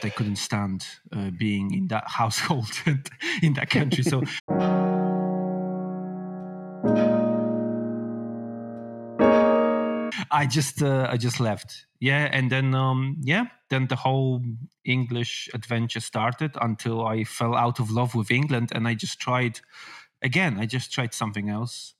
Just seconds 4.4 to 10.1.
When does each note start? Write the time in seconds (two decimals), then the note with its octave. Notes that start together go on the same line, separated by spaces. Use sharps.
4.48 D#3 F#3 C#4
6.84 A#2 G#3 D#4
9.19 A#3 D#4 G#4 C#5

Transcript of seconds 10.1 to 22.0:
i just uh, i just left. Yeah and then um yeah then the whole english adventure started until i fell out of love with england and i just tried again i just tried something else.